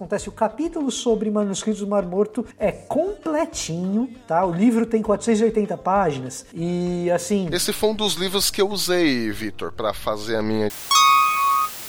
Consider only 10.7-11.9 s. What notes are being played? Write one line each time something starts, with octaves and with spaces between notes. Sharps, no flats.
C#6 D#6